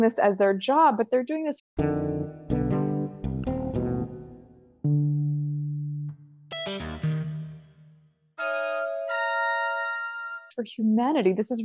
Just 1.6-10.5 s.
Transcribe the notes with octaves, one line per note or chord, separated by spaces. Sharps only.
F2 D3 D#3
B1 D3 B3
D3 G3 G#3 B3
C2
D#1 C4
D#1 A1 B2
D3
E5
G3
D#2
D#3
D#4 C#5 E5 G#5 D#6 F6
A#5 F6